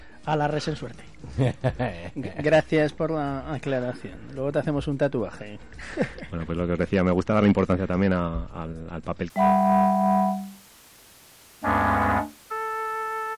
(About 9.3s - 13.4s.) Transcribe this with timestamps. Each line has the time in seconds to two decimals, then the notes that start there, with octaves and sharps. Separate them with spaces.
9.36 G3 E5 F#5 B5
11.64 D2 G2 G#3 B3 C#4 D4
12.50 A4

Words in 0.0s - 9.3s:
a la res en suerte. Gracias por la aclaración. Luego te hacemos un tatuaje. Bueno, pues lo que os decía, me gusta darle importancia también a- al, al papel